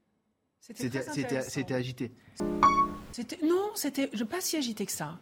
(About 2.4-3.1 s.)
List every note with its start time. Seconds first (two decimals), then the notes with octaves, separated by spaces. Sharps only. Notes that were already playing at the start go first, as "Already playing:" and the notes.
Already playing: F3 G#3 D4
2.63 C#6